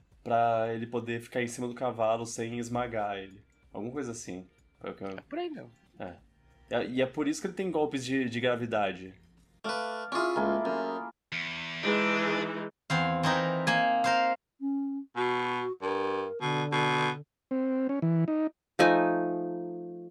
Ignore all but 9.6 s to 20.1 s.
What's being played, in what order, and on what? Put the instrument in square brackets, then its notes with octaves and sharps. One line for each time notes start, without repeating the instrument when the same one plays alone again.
[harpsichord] A3 B4 [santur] D5 F5
[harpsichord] C#4 G#4 [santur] E4 F4 D6
[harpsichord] C#2 [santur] A3 A#3 G#4
[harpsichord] F#2
[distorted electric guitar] E2
[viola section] E3 G#3 D#4 [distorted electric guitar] D4
[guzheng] E2 C4 F5
E3 C4 D#4 A#4
A#3 G#5
A#4 C5 F5
[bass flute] C#4
[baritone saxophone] B2 [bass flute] F#4
[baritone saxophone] G2 [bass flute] A#4
[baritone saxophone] B2 [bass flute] D3
[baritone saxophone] B2
[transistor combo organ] C4
C#4
E3
D#4
[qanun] F3 A3 D#4 G#5